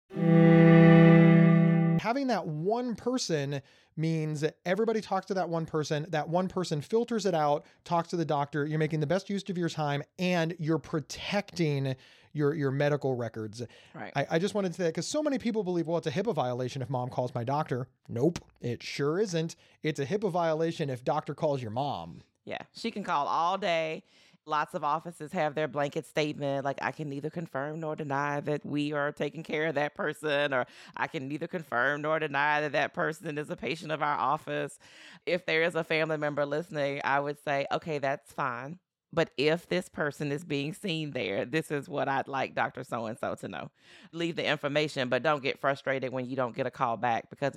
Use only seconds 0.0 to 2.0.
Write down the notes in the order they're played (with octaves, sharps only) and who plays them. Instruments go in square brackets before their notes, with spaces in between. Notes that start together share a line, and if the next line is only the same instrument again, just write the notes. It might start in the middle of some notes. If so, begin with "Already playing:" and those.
[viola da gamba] E3 G3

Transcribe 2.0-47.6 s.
Having that one person means that everybody talks to that one person. That one person filters it out, talks to the doctor. You're making the best use of your time and you're protecting your, your medical records. Right. I, I just wanted to say that because so many people believe, well, it's a HIPAA violation if mom calls my doctor. Nope, it sure isn't. It's a HIPAA violation if doctor calls your mom. Yeah, she can call all day. Lots of offices have their blanket statement like, I can neither confirm nor deny that we are taking care of that person, or I can neither confirm nor deny that that person is a patient of our office. If there is a family member listening, I would say, okay, that's fine. But if this person is being seen there, this is what I'd like Dr. So and so to know. Leave the information, but don't get frustrated when you don't get a call back because